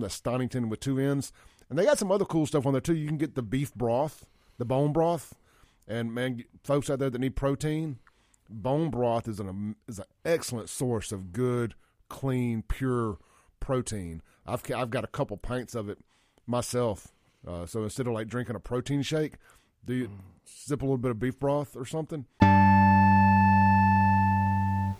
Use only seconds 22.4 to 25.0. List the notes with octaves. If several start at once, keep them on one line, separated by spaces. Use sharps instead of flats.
G2 G3 A5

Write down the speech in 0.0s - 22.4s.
That's Stonington with two N's. And they got some other cool stuff on there too. You can get the beef broth, the bone broth. And man, folks out there that need protein, bone broth is an is an excellent source of good, clean, pure protein. I've I've got a couple pints of it myself. Uh, so instead of like drinking a protein shake, do you sip a little bit of beef broth or something?